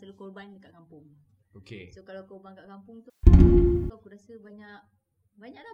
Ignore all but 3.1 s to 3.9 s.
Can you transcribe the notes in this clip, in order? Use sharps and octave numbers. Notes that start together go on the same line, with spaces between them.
F4
C#4
F4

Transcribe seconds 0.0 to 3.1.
selalu korban dekat kampung. Okay. So kalau korban kat kampung tu